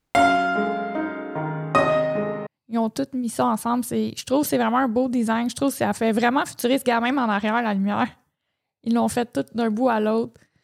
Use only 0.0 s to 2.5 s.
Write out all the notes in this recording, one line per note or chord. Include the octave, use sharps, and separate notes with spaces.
F#2 F5 F6
G#3
D#4
D#3
C3 D#5 D#6
G#3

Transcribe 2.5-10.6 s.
Ils ont tous mis ça ensemble. C'est, je trouve que c'est vraiment un beau design. Je trouve que ça fait vraiment futuriste, regarde, même en arrière, la lumière. Ils l'ont fait tout d'un bout à l'autre.